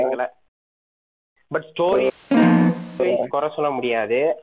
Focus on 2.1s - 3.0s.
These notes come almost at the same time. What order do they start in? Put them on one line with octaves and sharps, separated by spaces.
C#4 A#3 D#4 B3 F3